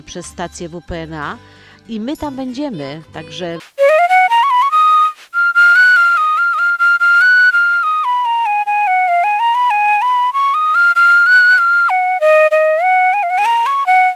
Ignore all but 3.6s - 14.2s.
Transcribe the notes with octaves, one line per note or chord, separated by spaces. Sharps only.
C#5
D#5
F5
F#5
A#5
C#6
B5
C#6
D#6
F6
F6
F#6
F6
D#6
F6
D#6
F6
F6
F6
F#6
F6
D#6
B5
A#5
G#5
G#5
F#5
F5
G#5
A#5
B5
G#5
B5
C#6
D#6
F6
F6
F#6
F6
F#5
D#5
D#5
F#5
G#5
F5
F#5
G#5
A#5
C#6
F#5